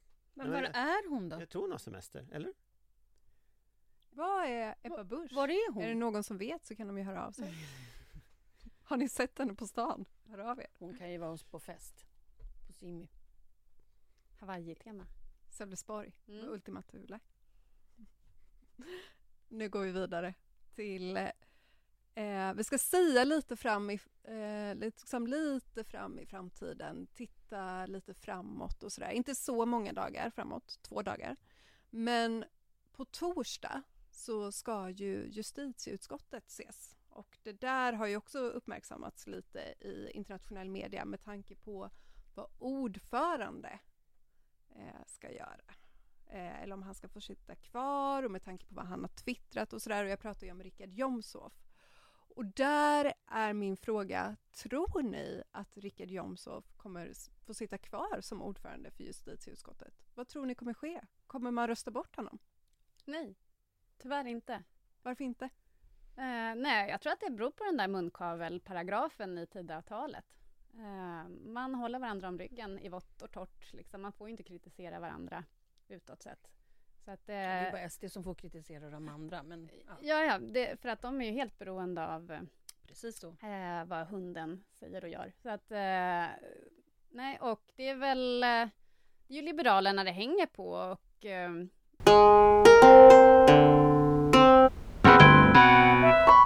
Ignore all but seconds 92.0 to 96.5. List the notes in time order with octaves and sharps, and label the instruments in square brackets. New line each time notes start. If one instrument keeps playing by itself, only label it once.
[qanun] G#3
A#4
C4
C5
D3
C4
[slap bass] E2 A#2 [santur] C4 B4 [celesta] G#4 F#5 F6
[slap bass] G1 D2 [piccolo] C6 [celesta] G#6 D7 G7
[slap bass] B2 [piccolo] F#5 [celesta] B5 F#6 G#6
[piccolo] E5
[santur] B5 C#6